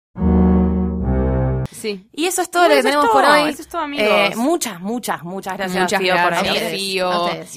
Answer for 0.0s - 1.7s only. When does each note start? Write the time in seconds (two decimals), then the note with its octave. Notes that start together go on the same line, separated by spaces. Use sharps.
0.19 D#2 F#3
1.02 C2 C3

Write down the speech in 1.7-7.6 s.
Sí. Y eso es todo Bueno, lo que tenemos por hoy. eso es todo, amigos. Eh, muchas, muchas, muchas gracias, Muchas Fío, por gracias, ustedes, ustedes.